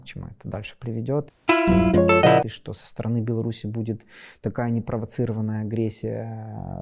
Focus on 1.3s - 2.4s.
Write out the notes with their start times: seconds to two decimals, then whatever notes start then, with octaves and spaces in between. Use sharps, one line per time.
1.49 E4 F4
1.67 E1 B1 G2 F#3
1.94 F#2 F3 G#3 F4 C#5
2.09 A4
2.23 A#2 C#3 F3 E4 A#4 D5 D#5 F#5